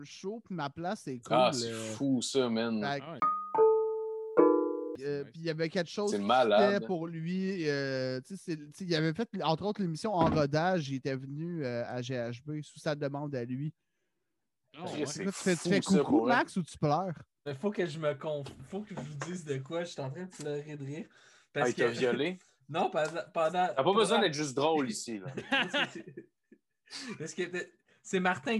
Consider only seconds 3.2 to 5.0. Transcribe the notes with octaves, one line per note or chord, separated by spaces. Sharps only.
D#6
A4 A5
D#4 F4 G#4 A#4 B4